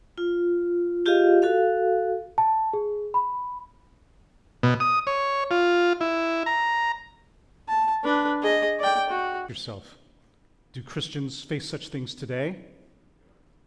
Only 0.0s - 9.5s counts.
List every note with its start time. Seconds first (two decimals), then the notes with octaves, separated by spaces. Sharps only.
0.18 F4
1.06 F4 G4 G#4 D#5 F5
1.42 F#4 A4 F5
2.38 A5
2.73 G#4
3.14 B5
4.63 B2
4.80 D#6
5.07 C#5
5.51 F4
6.01 E4
6.46 A#5
7.68 A5
8.04 D4 B4
8.42 G#4 D#5
8.80 D5 G5
9.10 F#4